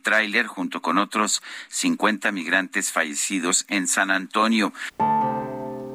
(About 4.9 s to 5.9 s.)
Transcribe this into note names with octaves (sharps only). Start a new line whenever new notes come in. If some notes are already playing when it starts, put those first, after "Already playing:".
D2 A5
C3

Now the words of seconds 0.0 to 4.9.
tráiler junto con otros 50 migrantes fallecidos en San Antonio.